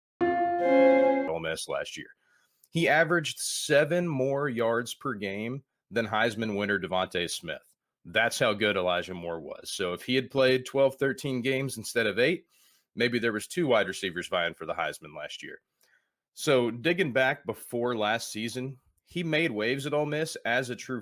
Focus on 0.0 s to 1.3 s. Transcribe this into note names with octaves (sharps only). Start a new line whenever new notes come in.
F4
C#4 C5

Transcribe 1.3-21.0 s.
Ole Miss last year. He averaged seven more yards per game than Heisman winner DeVonta Smith. That's how good Elijah Moore was. So if he had played 12, 13 games instead of eight, maybe there was two wide receivers vying for the Heisman last year. So digging back before last season, he made waves at Ole Miss as a true